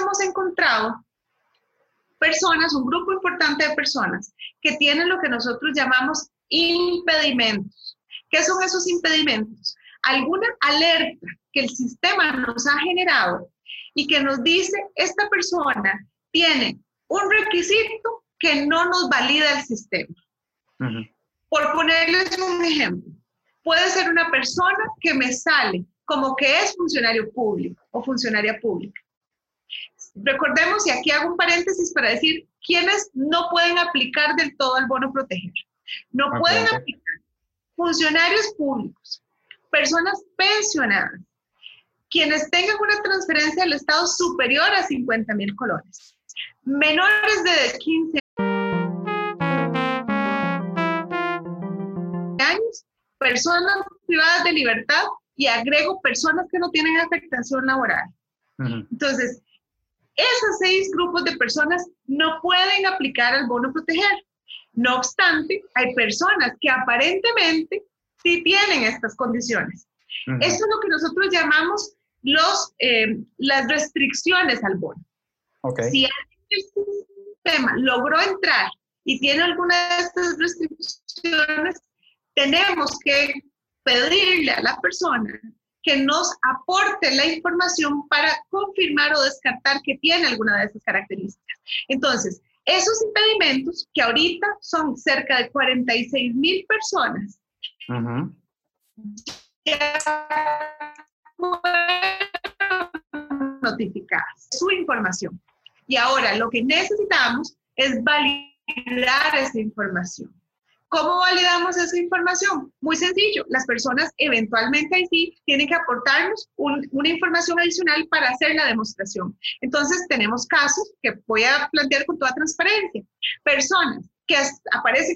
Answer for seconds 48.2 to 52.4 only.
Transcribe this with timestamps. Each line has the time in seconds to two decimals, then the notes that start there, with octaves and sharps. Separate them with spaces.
48.38 G3 A#4
48.72 F3
49.06 G#4
49.40 E3 C#4
49.51 C4
49.58 A#3
49.74 A#3 C4
50.08 G#3 C#4
50.25 G3
50.43 F3
50.60 G3
50.77 F3 E4
51.11 E3 F4
51.45 F3
51.62 G3
51.79 G3
51.96 F3
52.13 F3